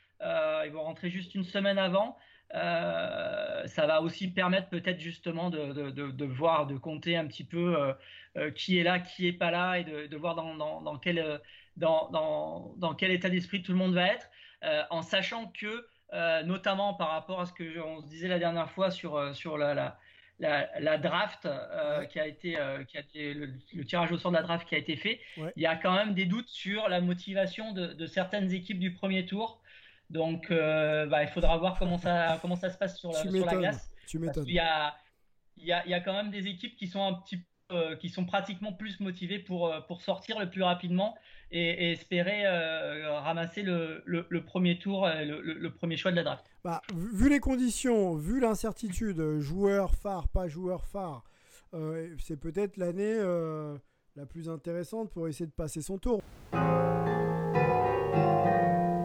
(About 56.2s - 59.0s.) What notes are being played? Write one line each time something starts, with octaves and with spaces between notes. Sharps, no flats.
A1 E2 C4 C#6 D#6 F#6
A#3 G#4 A5
D2 G#2 B4 A5 D#7
G4 A#4 C#5
G#2 D#3 G#3 F4 E7
F3 A3 B4 G5 A#6